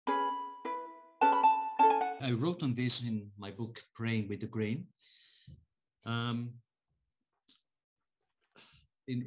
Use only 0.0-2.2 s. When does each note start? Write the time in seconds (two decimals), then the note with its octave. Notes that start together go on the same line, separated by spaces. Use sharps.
0.07 C#4 G#4 B4 B5
0.65 E4 B4
1.21 C#4 G#4 B4 A5
1.32 B5
1.43 A5
1.79 C#4 E4 A4 A5
1.90 G#5
2.01 F#5